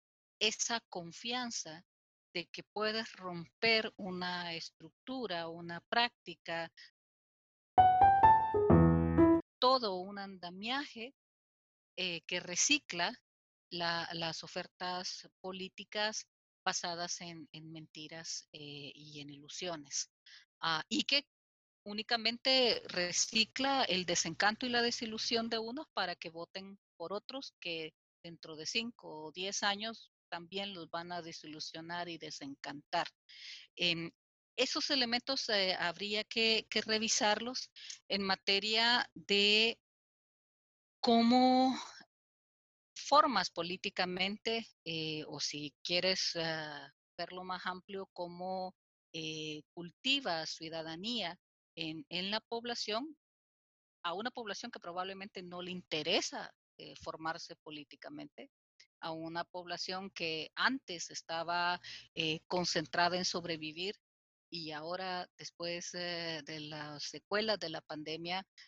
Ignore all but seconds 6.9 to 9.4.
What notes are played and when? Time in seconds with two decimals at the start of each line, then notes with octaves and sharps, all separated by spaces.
7.78 F#5
8.01 G5
8.23 A5
8.54 G#4
8.70 E2
9.18 E4